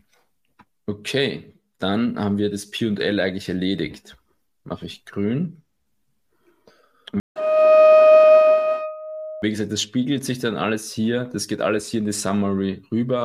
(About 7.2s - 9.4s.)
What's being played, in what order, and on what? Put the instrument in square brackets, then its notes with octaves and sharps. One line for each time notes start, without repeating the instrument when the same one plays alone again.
[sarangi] D#5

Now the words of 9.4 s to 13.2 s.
wie gesagt, das spiegelt sich dann alles hier, das geht alles hier in die Summary rüber.